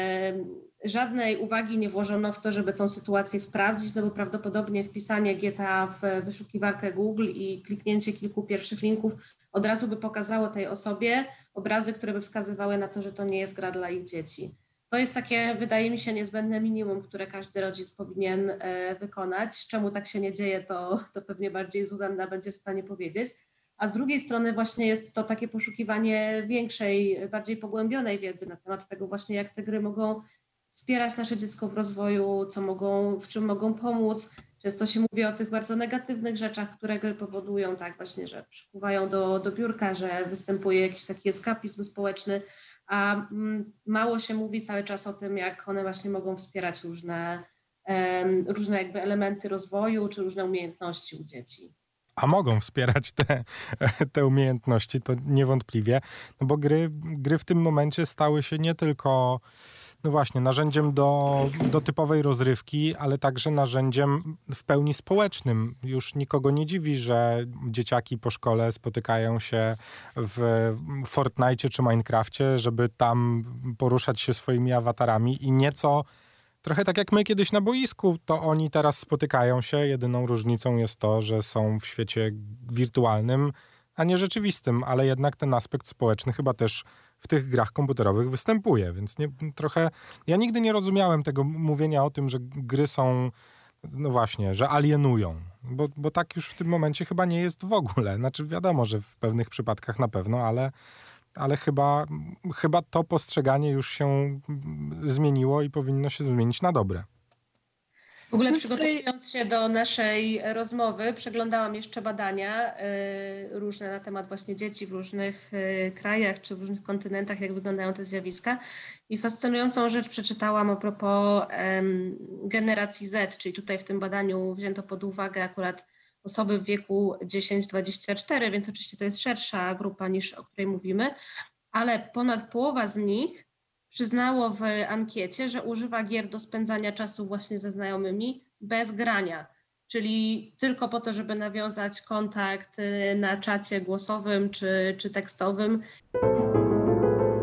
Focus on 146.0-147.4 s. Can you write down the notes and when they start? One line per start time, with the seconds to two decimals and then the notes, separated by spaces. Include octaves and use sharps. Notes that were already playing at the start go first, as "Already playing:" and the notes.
146.14 B4
146.22 B1 A4 C5
146.38 A2
146.54 B1 E4 G#4
146.70 G#3 E4 G#4
146.86 B1 F4 A4
147.02 A2 G#4 B4
147.19 A4 C5